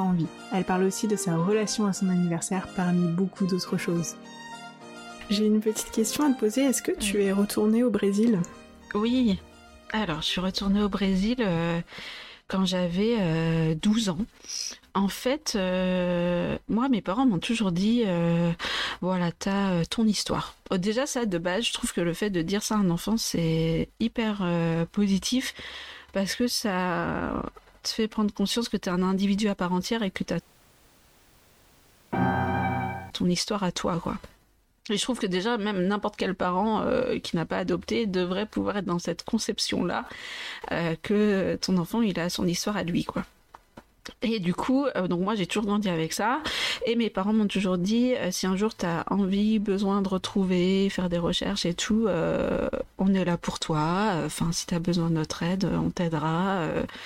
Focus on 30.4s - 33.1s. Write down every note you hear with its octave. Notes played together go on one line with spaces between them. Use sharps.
C2 F#2 B2 G5